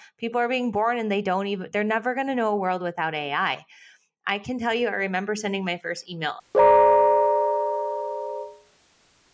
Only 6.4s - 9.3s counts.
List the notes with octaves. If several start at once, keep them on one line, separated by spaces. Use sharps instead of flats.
G#4 C5 D5 A#5